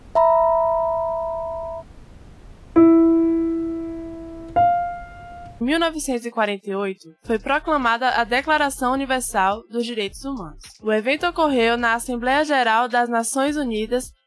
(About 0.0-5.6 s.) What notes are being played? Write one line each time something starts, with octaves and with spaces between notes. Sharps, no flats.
E5 A#5 B5
E4
F5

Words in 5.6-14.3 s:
1948, foi proclamada a Declaração Universal dos Direitos Humanos. O evento ocorreu na Assembleia Geral das Nações Unidas